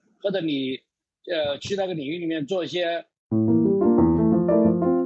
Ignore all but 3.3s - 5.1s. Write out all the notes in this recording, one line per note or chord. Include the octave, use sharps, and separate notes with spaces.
A2
E3 A#3
G3
A#3 D4 F4
E2
E3 A3
F3
A3 E4 A#4 D5
F3
C4 F4